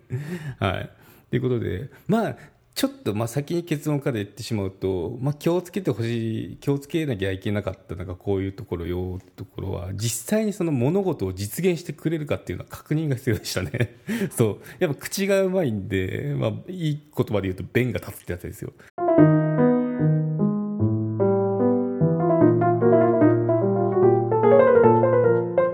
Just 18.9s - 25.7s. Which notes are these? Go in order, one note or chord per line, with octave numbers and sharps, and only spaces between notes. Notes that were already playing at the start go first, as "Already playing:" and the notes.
F4
E4
D#3 D#4
B3
D#3
G#3
A2
G3
B3
E3
F4
E4
A#2 D#4
F4
A#3 F#4
E4
F4
E4
A#2 D#4
E4
G3
F4
F#4
A#2 G4
A4
A#3 G#4
C#5
C5
B4
A#4
A#2 A4
C5
B4
F3 A#4
C5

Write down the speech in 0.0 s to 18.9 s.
はい。ということで、まあ、ちょっとまあ先に結論から言ってしまうと、まあ、気をつけてほしい気をつけなきゃいけなかったのがこういうところよってところは実際にその物事を実現してくれるかっていうのは確認が必要でしたね。そう。やっぱ口がうまいんで、まあ、いい言葉で言うと弁が立つってやつですよ。